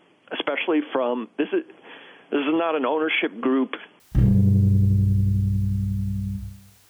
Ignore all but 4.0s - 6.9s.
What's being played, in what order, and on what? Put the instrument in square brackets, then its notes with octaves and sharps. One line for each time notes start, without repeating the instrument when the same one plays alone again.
[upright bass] B1 G2